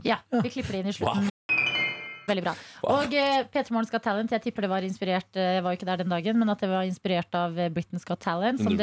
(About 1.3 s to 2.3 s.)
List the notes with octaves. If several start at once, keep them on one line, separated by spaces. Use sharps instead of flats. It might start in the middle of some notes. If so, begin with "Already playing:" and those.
D#7
D7
F#7
C7